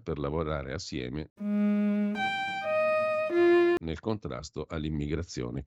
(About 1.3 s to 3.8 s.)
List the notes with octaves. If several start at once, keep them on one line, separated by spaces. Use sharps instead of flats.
G#3
G5
D#5
F4